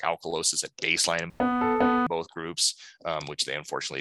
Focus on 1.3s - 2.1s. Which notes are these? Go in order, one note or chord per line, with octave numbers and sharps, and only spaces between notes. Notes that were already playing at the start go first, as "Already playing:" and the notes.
B3
A4
B3